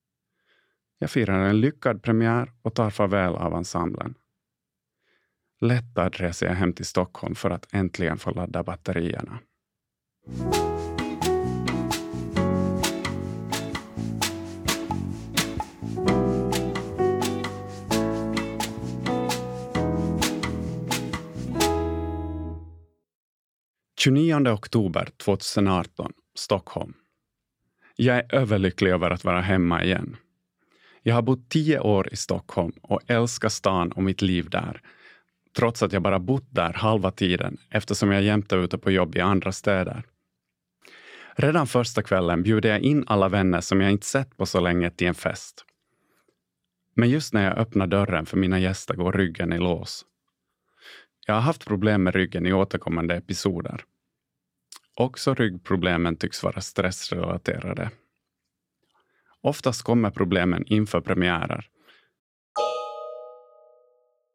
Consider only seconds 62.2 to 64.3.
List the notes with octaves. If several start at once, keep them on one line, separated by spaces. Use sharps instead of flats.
A#4 B4 D5 D#5 G#5 D#6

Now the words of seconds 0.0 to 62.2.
Jag firar en lyckad premiär och tar farväl av ensemblen. Lättad reser jag hem till Stockholm för att äntligen få ladda batterierna. 29 oktober 2018, Stockholm. Jag är överlycklig över att vara hemma igen. Jag har bott tio år i Stockholm och älskar stan och mitt liv där. Trots att jag bara bott där halva tiden eftersom jag jämt är ute på jobb i andra städer. Redan första kvällen bjuder jag in alla vänner som jag inte sett på så länge till en fest. Men just när jag öppnar dörren för mina gäster går ryggen i lås. Jag har haft problem med ryggen i återkommande episoder. Också ryggproblemen tycks vara stressrelaterade. Oftast kommer problemen inför premiärer.